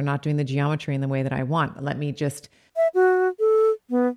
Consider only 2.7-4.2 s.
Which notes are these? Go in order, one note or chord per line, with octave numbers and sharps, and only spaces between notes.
E5
F#4
A4
B3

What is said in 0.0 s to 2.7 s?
not doing the geometry in the way that I want. Let me just